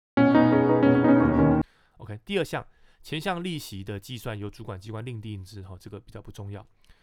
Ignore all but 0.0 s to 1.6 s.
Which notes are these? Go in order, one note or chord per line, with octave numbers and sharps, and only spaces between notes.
B2 C#4
B3 D#4
C#4 G#4
D#4 B4
B2 C#4
C#4
B3 D#4
C#4
D#4
D#2 C#4
D#3 C#4